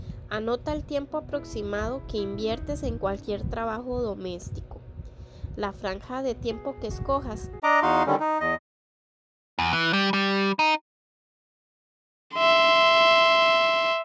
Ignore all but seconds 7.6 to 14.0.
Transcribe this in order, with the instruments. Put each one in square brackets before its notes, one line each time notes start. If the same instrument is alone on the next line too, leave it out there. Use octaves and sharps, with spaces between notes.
[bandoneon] D4 D#5 A#5 D6
E2 D#4 F#4 F5 C6
D3 D#3 G3 C#4
D#4
E2 D#5
[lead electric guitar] E2
E3
G3
G3
D#4
[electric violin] E5 C6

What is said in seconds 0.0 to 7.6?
anota el tiempo aproximado que inviertes en cualquier trabajo doméstico. La franja de tiempo que escojas